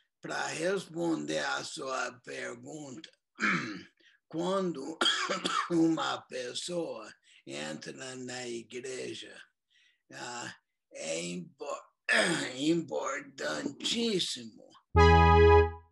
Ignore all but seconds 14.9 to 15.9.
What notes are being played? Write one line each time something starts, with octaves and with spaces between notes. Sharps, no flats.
E2 G#4 G#5 B5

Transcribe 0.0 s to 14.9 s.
para responder a sua pergunta, quando uma pessoa entra na igreja, ah, é importantíssimo